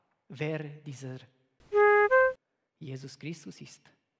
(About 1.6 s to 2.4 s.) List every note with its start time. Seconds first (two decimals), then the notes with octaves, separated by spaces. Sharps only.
1.73 G#4
2.10 C5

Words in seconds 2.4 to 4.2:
Jesus Christus ist